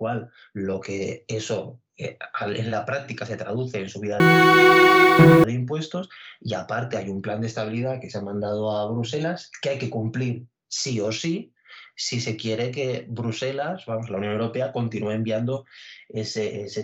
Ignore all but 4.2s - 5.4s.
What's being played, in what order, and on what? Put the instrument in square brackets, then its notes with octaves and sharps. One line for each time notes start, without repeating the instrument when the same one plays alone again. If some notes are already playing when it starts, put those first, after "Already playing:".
Already playing: [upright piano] E3 [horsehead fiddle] F#4
[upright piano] E3